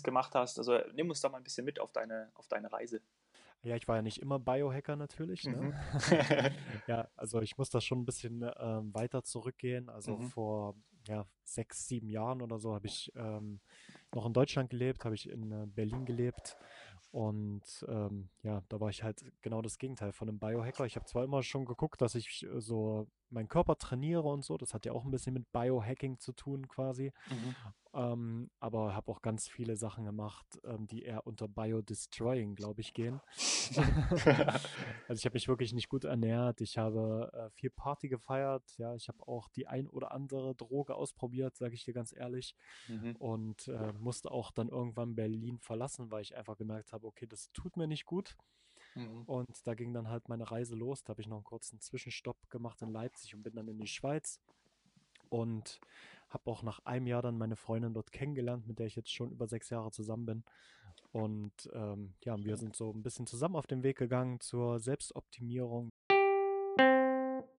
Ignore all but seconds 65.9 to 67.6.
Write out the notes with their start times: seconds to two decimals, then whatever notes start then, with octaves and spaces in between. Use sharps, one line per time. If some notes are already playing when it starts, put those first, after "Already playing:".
66.10 G4
66.79 C4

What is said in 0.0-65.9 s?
gemacht hast. Also nimm uns da mal ein bisschen mit auf deine, auf deine Reise. Ja, ich war ja nicht immer Biohacker natürlich. Ne? Mhm. ja, also ich muss da schon ein bisschen ähm, weiter zurückgehen. Also mhm. vor ja, sechs, sieben Jahren oder so habe ich ähm, noch in Deutschland gelebt, habe ich in äh, Berlin gelebt und ähm, ja, da war ich halt genau das Gegenteil von einem Biohacker. Ich habe zwar immer schon geguckt, dass ich äh, so meinen Körper trainiere und so. Das hat ja auch ein bisschen mit Biohacking zu tun quasi. Mhm. Ähm, aber habe auch ganz viele Sachen gemacht, ähm, die eher unter Biodestroying, glaube ich, gehen. also ich habe mich wirklich nicht gut ernährt. Ich habe äh, viel Party gefeiert. Ja, ich habe auch die ein oder andere Droge ausprobiert, sage ich dir ganz ehrlich. Mhm. Und äh, musste auch dann irgendwann Berlin verlassen, weil ich einfach gemerkt habe, okay, das tut mir nicht gut. Mhm. Und da ging dann halt meine Reise los. Da habe ich noch einen kurzen Zwischenstopp gemacht in Leipzig und bin dann in die Schweiz. Und habe auch nach einem Jahr dann meine Freundin dort kennengelernt, mit der ich jetzt schon über sechs Jahre zusammen bin. Und ähm, ja, wir sind so ein bisschen zusammen auf den Weg gegangen zur Selbstoptimierung.